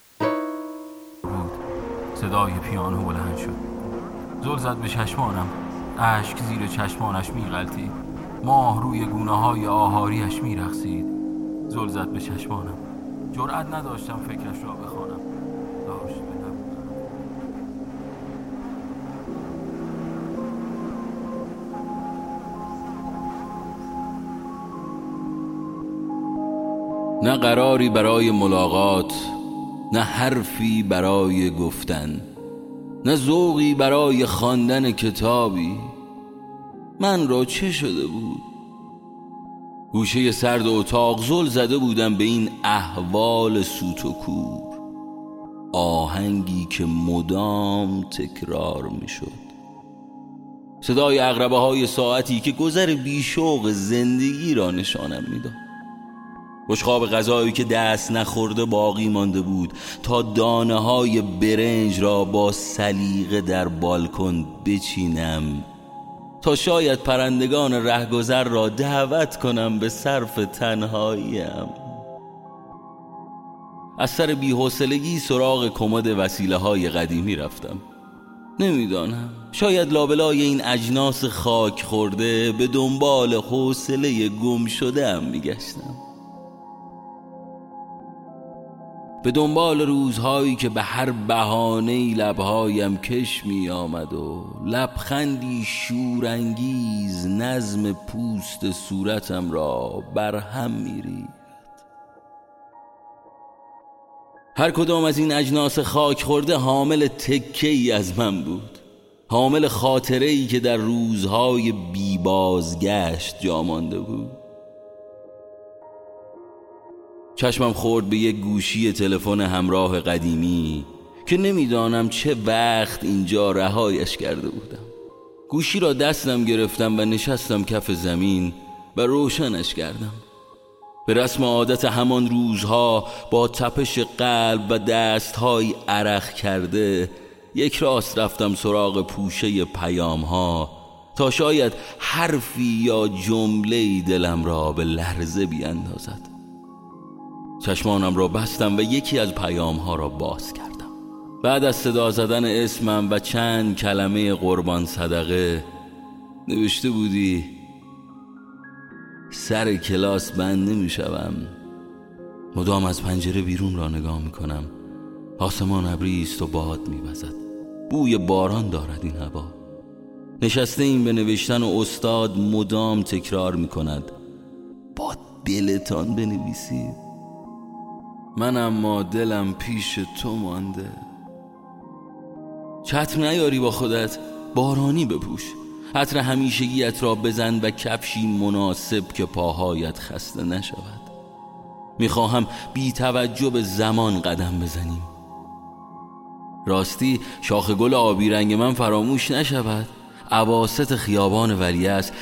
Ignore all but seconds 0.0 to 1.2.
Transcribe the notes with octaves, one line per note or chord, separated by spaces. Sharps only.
D#4 E4 B4 C#5